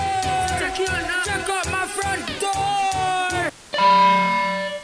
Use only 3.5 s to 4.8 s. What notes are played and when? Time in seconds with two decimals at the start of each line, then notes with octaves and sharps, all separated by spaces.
3.74 D5 B5